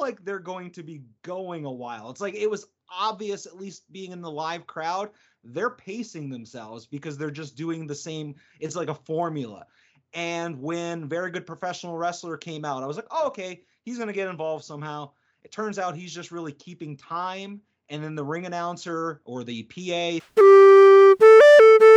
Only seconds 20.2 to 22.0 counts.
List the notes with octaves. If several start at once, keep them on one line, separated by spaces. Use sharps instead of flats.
A4
G4
A4
D5
A4
A4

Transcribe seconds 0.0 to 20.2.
like they're going to be going a while. It's like it was obvious, at least being in the live crowd, they're pacing themselves because they're just doing the same. It's like a formula. And when Very Good Professional Wrestler came out, I was like, oh, okay, he's going to get involved somehow. It turns out he's just really keeping time. And then the ring announcer or the PA